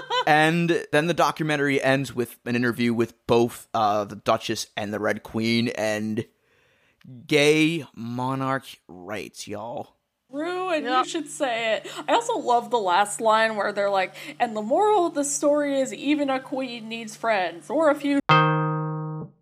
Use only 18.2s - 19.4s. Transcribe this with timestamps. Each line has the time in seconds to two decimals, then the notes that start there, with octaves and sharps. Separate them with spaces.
18.29 D#3 C5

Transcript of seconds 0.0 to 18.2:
And then the documentary ends with an interview with both uh, the Duchess and the Red Queen and gay monarch rights, y'all. True, and Yep. you should say it. I also love the last line where they're like, and the moral of the story is even a queen needs friends, or a few